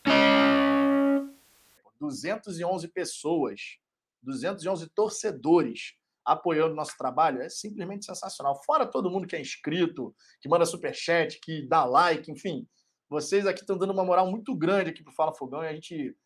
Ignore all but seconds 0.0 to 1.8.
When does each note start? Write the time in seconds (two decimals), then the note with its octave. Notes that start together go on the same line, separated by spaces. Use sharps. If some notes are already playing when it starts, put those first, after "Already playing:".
0.07 C#4 D#5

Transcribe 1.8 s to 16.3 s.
pô. 211 pessoas, 211 torcedores apoiando o nosso trabalho, é simplesmente sensacional. Fora todo mundo que é inscrito, que manda superchat, que dá like, enfim. Vocês aqui estão dando uma moral muito grande aqui pro Fala Fogão e a gente